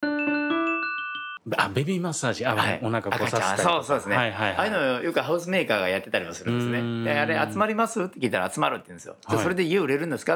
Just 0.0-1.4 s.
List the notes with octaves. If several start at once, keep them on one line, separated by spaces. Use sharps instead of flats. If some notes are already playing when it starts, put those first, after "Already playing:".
D4 F#6
E7
D4
F#6
E4 D6
E7
F#6
G7
G7